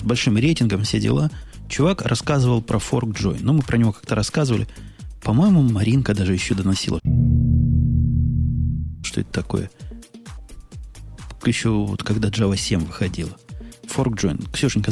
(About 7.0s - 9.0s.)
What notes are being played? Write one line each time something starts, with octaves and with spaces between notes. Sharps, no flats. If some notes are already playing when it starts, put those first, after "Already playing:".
E1 D#2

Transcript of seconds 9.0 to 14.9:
что это такое. Еще вот когда Java 7 выходила. Fork Join. Ксюшенька,